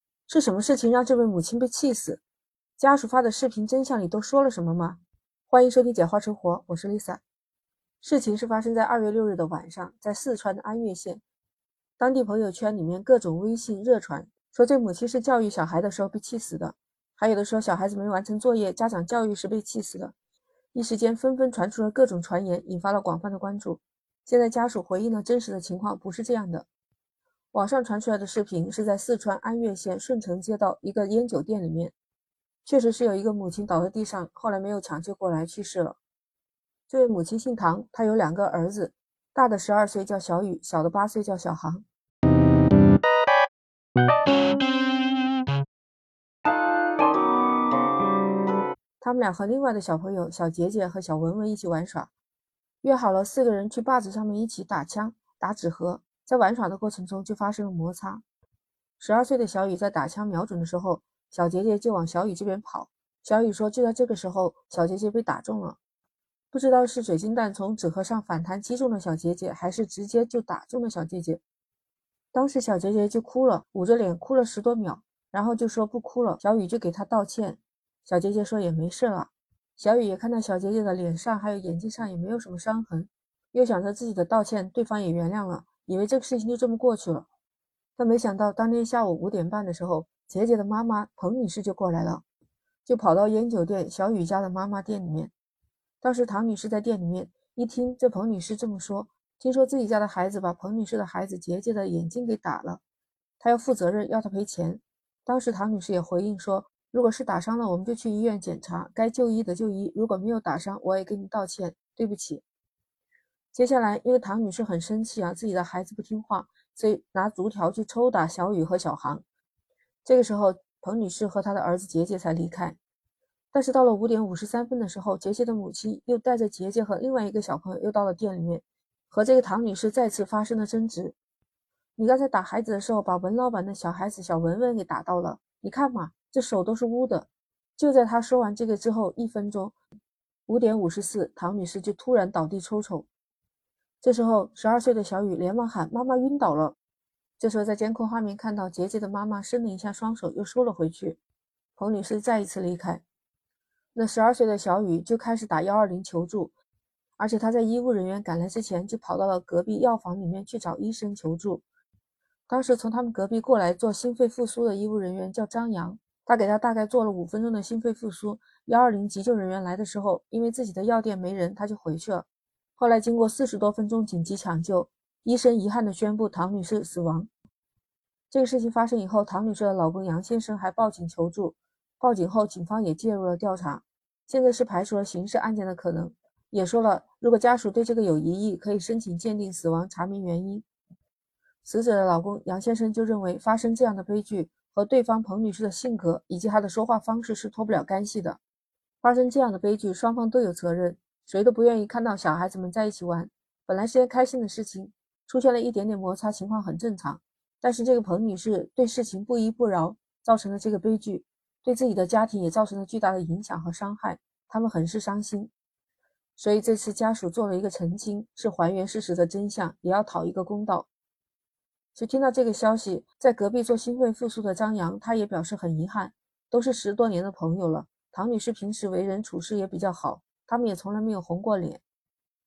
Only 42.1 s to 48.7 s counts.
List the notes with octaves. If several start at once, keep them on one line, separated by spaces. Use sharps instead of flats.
E2 C3 D#4
E2 G2 C3 G3 D4
B4 D#5 A#5
C#5 D5 G5 G#5 B5
B2 F#5 G6
D5 D#5 A5
G#3 C#4 F#4 C#5
C4
C#3
D#4 F4 A4 D5 F5 A5 F#6
D#3 C#4 D5 G#5 A5 C6
F#3 B3 D6
C#3 C5
G3
A4 B4 B5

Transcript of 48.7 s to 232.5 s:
他们俩和另外的小朋友小杰杰和小文文一起玩耍，约好了四个人去坝子上面一起打枪、打纸盒。在玩耍的过程中就发生了摩擦。十二岁的小雨在打枪瞄准的时候，小杰杰就往小雨这边跑。小雨说，就在这个时候，小杰杰被打中了，不知道是水晶弹从纸盒上反弹击中了小杰杰，还是直接就打中了小杰杰。当时小杰杰就哭了，捂着脸哭了十多秒，然后就说不哭了。小雨就给他道歉。小杰杰说也没事了，小雨也看到小杰杰的脸上还有眼睛上也没有什么伤痕，又想着自己的道歉，对方也原谅了，以为这个事情就这么过去了。但没想到当天下午五点半的时候，杰杰的妈妈彭女士就过来了，就跑到烟酒店小雨家的妈妈店里面。当时唐女士在店里面一听这彭女士这么说，听说自己家的孩子把彭女士的孩子杰杰的眼睛给打了，她要负责任，要他赔钱。当时唐女士也回应说。如果是打伤了，我们就去医院检查，该就医的就医。如果没有打伤，我也跟你道歉，对不起。接下来，因为唐女士很生气啊，自己的孩子不听话，所以拿竹条去抽打小雨和小航。这个时候，彭女士和她的儿子杰杰才离开。但是到了五点五十三分的时候，杰杰的母亲又带着杰杰和另外一个小朋友又到了店里面，和这个唐女士再次发生了争执。你刚才打孩子的时候，把文老板的小孩子小文文给打到了，你看嘛。这手都是污的。就在他说完这个之后一分钟，五点五十四，唐女士就突然倒地抽抽。这时候，十二岁的小雨连忙喊：“妈妈晕倒了！”这时候，在监控画面看到杰杰的妈妈伸了一下双手，又收了回去。彭女士再一次离开，那十二岁的小雨就开始打幺二零求助，而且他在医务人员赶来之前，就跑到了隔壁药房里面去找医生求助。当时从他们隔壁过来做心肺复苏的医务人员叫张扬。他给他大概做了五分钟的心肺复苏。幺二零急救人员来的时候，因为自己的药店没人，他就回去了。后来经过四十多分钟紧急抢救，医生遗憾地宣布唐女士死亡。这个事情发生以后，唐女士的老公杨先生还报警求助。报警后，警方也介入了调查，现在是排除了刑事案件的可能，也说了如果家属对这个有疑义，可以申请鉴定死亡，查明原因。死者的老公杨先生就认为发生这样的悲剧。和对方彭女士的性格以及她的说话方式是脱不了干系的。发生这样的悲剧，双方都有责任，谁都不愿意看到小孩子们在一起玩。本来是件开心的事情，出现了一点点摩擦，情况很正常。但是这个彭女士对事情不依不饶，造成了这个悲剧，对自己的家庭也造成了巨大的影响和伤害，他们很是伤心。所以这次家属做了一个澄清，是还原事实的真相，也要讨一个公道。就听到这个消息，在隔壁做心肺复苏的张扬，他也表示很遗憾。都是十多年的朋友了，唐女士平时为人处事也比较好，他们也从来没有红过脸。